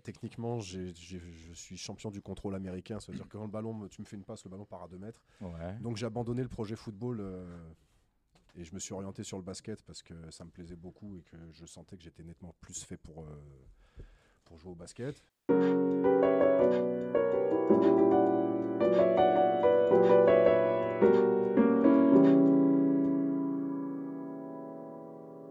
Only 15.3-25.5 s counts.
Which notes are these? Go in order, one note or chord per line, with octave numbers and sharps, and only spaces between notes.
C#3 F#3 F#4 A#4
G4 B4
C#5 E5
C#5 E5
B2 F#3 B4 D5
A#4 C#5
G4 B4
E4 G4
A#2 G3 C#4 E4
E4 G4
E4 G4
D5 F#5
A#2 F#3 B4 D5
C#5 E5
D5 F#5
D5 F#5
B4 D5
A#2 F#3 G4 B4
B4 D5
C#5 E5
C#5 E5
B2 G3 F#4 A#4
A#3 C#4
C#4 E4
C#3 E3 G3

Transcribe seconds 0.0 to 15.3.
Techniquement, je suis champion du contrôle américain. Ça veut dire que quand le ballon, tu me fais une passe, le ballon part à 2 mètres. Ouais. Donc j'ai abandonné le projet football euh, et je me suis orienté sur le basket parce que ça me plaisait beaucoup et que je sentais que j'étais nettement plus fait pour, euh, pour jouer au basket.